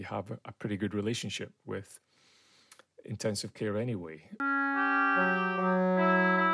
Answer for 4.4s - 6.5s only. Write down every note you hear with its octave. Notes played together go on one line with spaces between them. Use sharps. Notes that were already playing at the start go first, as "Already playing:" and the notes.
Already playing: C#4
G4
F#3
F#3
E4
E4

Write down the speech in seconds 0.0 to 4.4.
have a, a pretty good relationship with intensive care anyway,